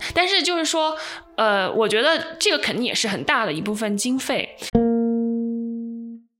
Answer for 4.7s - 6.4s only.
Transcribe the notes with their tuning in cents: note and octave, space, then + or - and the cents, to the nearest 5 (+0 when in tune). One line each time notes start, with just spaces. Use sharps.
A#3 -10